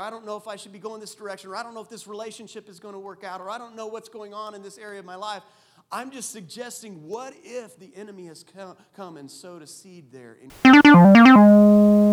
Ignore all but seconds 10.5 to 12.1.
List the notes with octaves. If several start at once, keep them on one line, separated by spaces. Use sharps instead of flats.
C4
D4
D4
F3
G3
A#3
C4
G#3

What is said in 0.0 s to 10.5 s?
I don't know if I should be going this direction, or I don't know if this relationship is going to work out, or I don't know what's going on in this area of my life. I'm just suggesting, what if the enemy has come and sowed a seed there in